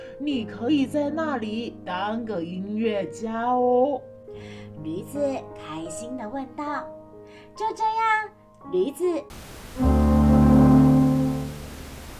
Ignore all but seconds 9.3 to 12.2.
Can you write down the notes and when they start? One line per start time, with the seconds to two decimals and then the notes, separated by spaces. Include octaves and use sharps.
9.80 D2 C4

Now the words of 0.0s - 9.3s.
你可以在那里当个音乐家哦。驴子开心地问道。就这样，驴子、